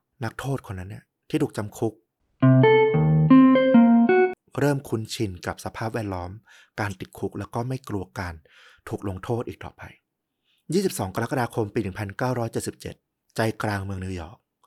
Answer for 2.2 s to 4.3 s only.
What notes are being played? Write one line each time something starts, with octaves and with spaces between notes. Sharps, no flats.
C3
A4
D#2
C4
C5
A#3
F#4